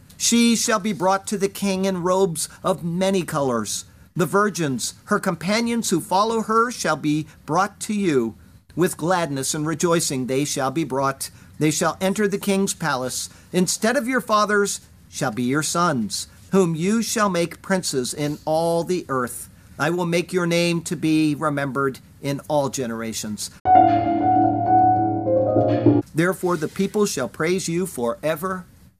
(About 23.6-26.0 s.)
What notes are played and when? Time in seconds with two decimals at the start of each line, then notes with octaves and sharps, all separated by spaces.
23.65 F#5
23.75 A2 F5
23.98 F5
24.06 A2
24.21 F#5
24.36 A2
24.44 F5
24.66 A2 F#5
24.81 F#5
24.96 A2
25.26 A2 C5
25.36 C#5
25.46 D#5
25.56 A#2 F5
25.86 A#2